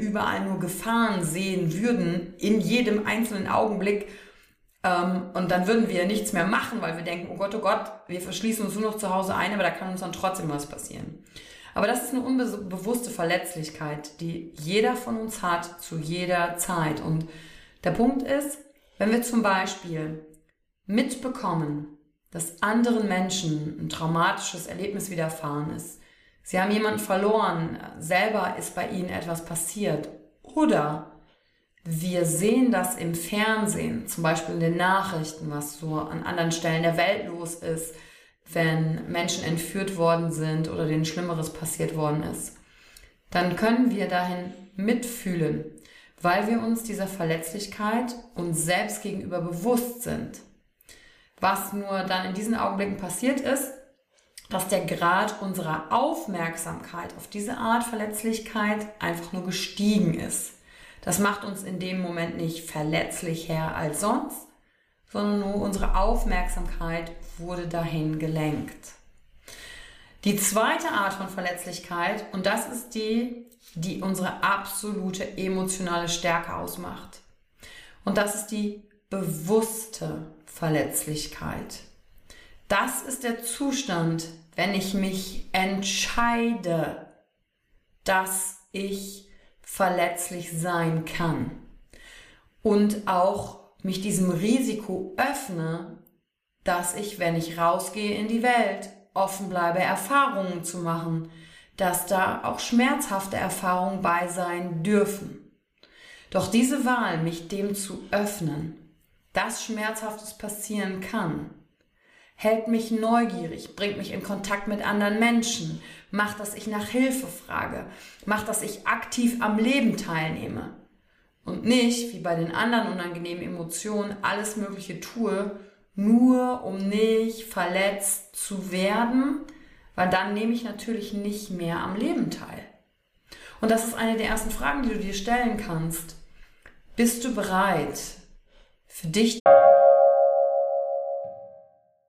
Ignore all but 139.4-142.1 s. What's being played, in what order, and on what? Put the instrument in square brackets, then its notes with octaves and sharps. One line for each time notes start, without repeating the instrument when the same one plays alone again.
[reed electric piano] C#5 D#5 F5 G5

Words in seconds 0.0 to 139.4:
überall nur Gefahren sehen würden, in jedem einzelnen Augenblick und dann würden wir nichts mehr machen, weil wir denken, oh Gott, oh Gott, wir verschließen uns nur noch zu Hause ein, aber da kann uns dann trotzdem was passieren. Aber das ist eine unbewusste Verletzlichkeit, die jeder von uns hat zu jeder Zeit. Und der Punkt ist, wenn wir zum Beispiel mitbekommen, dass anderen Menschen ein traumatisches Erlebnis widerfahren ist, sie haben jemanden verloren, selber ist bei ihnen etwas passiert oder wir sehen das im Fernsehen, zum Beispiel in den Nachrichten, was so an anderen Stellen der Welt los ist, wenn Menschen entführt worden sind oder denen Schlimmeres passiert worden ist. Dann können wir dahin mitfühlen, weil wir uns dieser Verletzlichkeit uns selbst gegenüber bewusst sind. Was nur dann in diesen Augenblicken passiert ist, dass der Grad unserer Aufmerksamkeit auf diese Art Verletzlichkeit einfach nur gestiegen ist. Das macht uns in dem Moment nicht verletzlicher als sonst, sondern nur unsere Aufmerksamkeit wurde dahin gelenkt. Die zweite Art von Verletzlichkeit, und das ist die, die unsere absolute emotionale Stärke ausmacht. Und das ist die bewusste Verletzlichkeit. Das ist der Zustand, wenn ich mich entscheide, dass ich verletzlich sein kann und auch mich diesem Risiko öffne, dass ich, wenn ich rausgehe in die Welt, offen bleibe, Erfahrungen zu machen, dass da auch schmerzhafte Erfahrungen bei sein dürfen. Doch diese Wahl, mich dem zu öffnen, dass Schmerzhaftes passieren kann, hält mich neugierig, bringt mich in Kontakt mit anderen Menschen, macht, dass ich nach Hilfe frage, macht, dass ich aktiv am Leben teilnehme und nicht, wie bei den anderen unangenehmen Emotionen, alles Mögliche tue, nur um nicht verletzt zu werden, weil dann nehme ich natürlich nicht mehr am Leben teil. Und das ist eine der ersten Fragen, die du dir stellen kannst. Bist du bereit, für dich